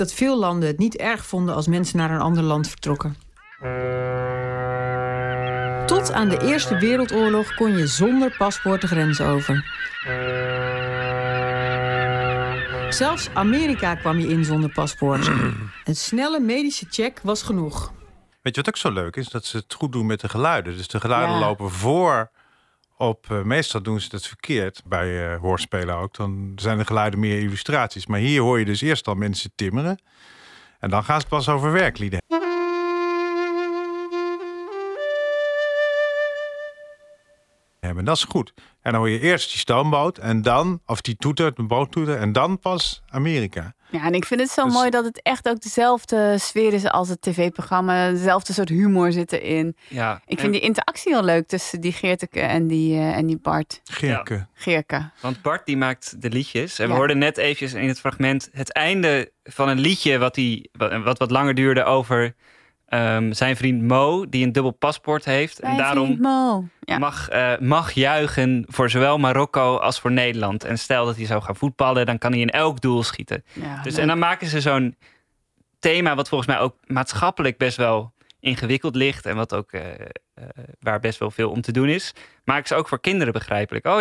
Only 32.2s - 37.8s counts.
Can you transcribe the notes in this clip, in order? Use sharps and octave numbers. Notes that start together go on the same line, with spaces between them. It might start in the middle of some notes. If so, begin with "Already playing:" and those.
E4
G4
F4
F4
G4
F4
A4
G4
D5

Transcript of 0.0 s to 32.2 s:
dat veel landen het niet erg vonden als mensen naar een ander land vertrokken. Tot aan de Eerste Wereldoorlog kon je zonder paspoort de grens over. Zelfs Amerika kwam je in zonder paspoort. Een snelle medische check was genoeg. Weet je wat ook zo leuk is? Dat ze het goed doen met de geluiden. Dus de geluiden Ja. lopen voor op... eh, meestal doen ze het verkeerd, bij eh hoorspelen ook. Dan zijn de geluiden meer illustraties. Maar hier hoor je dus eerst al mensen timmeren. En dan gaan ze het pas over werklieden